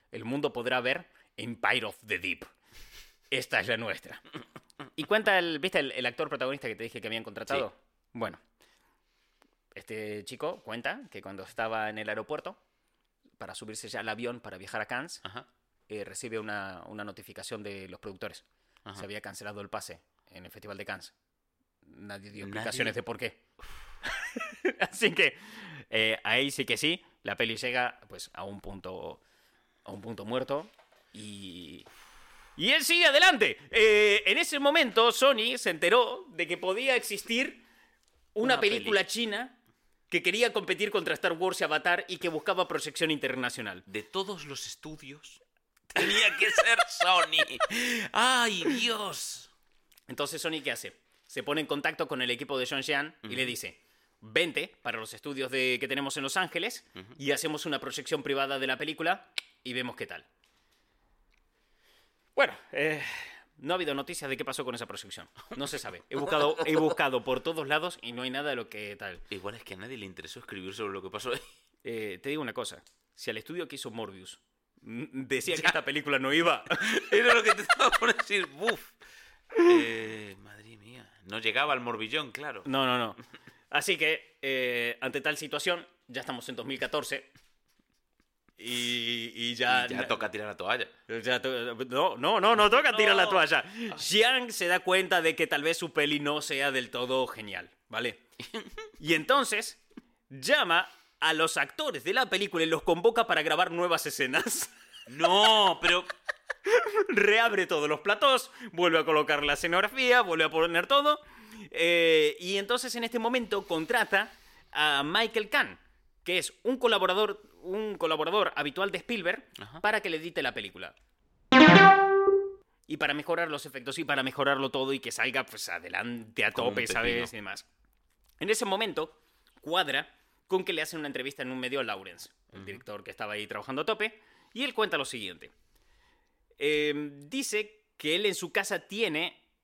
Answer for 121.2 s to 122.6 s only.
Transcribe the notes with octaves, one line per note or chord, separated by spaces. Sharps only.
C4
D#4
F3
G4